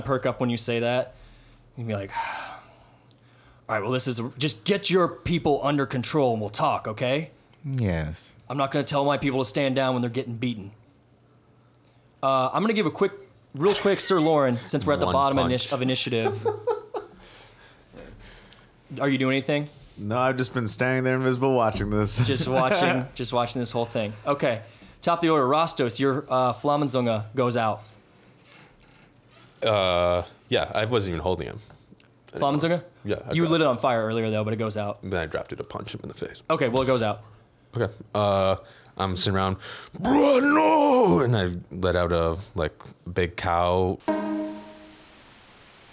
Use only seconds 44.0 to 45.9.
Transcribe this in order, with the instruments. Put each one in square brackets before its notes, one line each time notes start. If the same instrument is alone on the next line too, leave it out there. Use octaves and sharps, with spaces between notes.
[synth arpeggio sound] G#3 D#4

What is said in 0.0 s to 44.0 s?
of perk up when you say that. He'd be like, all right, well, this is just get your people under control and we'll talk, okay? Yes. I'm not going to tell my people to stand down when they're getting beaten. Uh, I'm going to give a quick, real quick, Sir Lauren, since we're at the One bottom punch. of initiative. Are you doing anything? No, I've just been standing there invisible watching this. Just watching, just watching this whole thing. Okay, top of the order, Rostos, your uh, Flamenzunga goes out. Uh, yeah, I wasn't even holding him. Flamenzunga? Yeah, I You got lit it on fire earlier though, but it goes out. Then I dropped it to punch him in the face. Okay, well it goes out. Okay. Uh, I'm sitting around, "Bruh, no! And I let out a like big cow